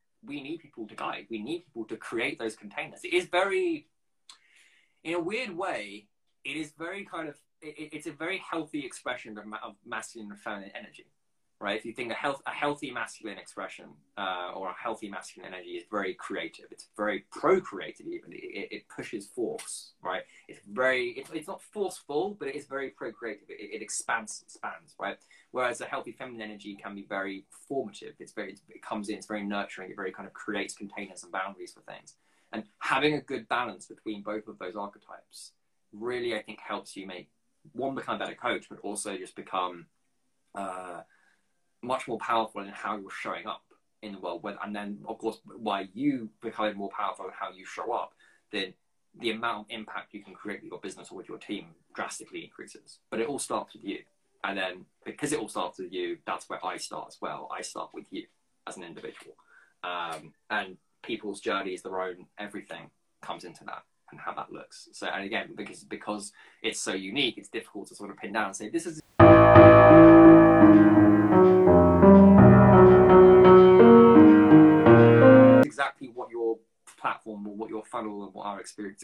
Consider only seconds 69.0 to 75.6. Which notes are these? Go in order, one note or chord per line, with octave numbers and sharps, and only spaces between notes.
A1
A1
E3
E3
G#2
G#2
F#3
F2
G3
B1
F#3
F#3
F#3
A#3
G#2
D#3
A#2
C4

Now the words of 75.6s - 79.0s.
exactly what your platform or what your funnel and what our experience